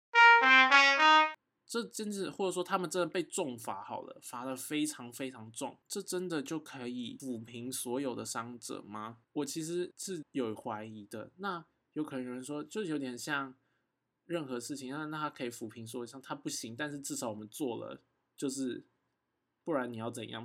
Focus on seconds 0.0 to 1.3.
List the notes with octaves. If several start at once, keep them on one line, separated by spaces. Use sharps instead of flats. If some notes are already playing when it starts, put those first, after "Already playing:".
A#4
C4
C#4
D#4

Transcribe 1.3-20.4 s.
这真是或者说他们真的被重罚好了，罚的非常非常重，这真的就可以抚平所有的伤者吗？我其实是有怀疑的。那有可能有人说，就有点像任何事情，那那他可以抚平所有伤，他不行，但是至少我们做了，就是。不然你要怎样？